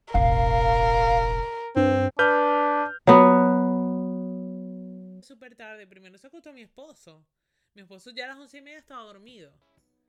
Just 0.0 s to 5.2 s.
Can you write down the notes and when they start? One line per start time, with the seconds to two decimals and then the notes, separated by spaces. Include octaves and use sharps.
0.14 E1 A1 A#4 F5
1.76 G2 C4
2.19 D4 B4 F6 G6
3.07 F#3 B3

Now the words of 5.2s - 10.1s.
súper tarde, primero se acostó mi esposo. Mi esposo ya a las once y media estaba dormido.